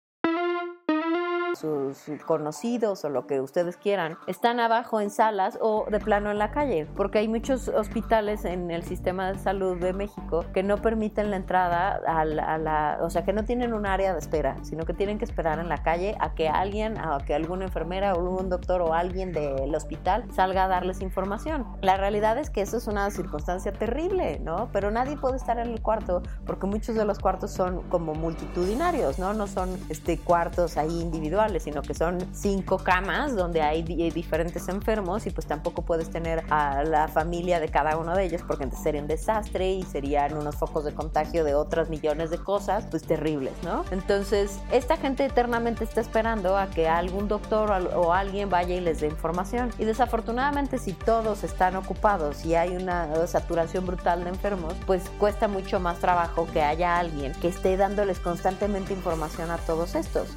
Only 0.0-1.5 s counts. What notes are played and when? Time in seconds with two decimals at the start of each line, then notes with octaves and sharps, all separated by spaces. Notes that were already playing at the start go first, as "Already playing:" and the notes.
0.24 E4
0.37 F4
0.89 D#4
1.01 E4
1.15 F4